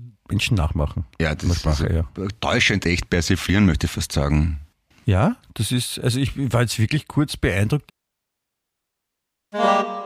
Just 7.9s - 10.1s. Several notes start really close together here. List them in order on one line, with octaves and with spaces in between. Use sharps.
G#3 A#3 G3 G4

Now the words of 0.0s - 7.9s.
Menschen nachmachen. Ja, das Sprache, ist ja. täuschend echt persiflieren, möchte ich fast sagen. Ja, das ist, also ich war jetzt wirklich kurz beeindruckt.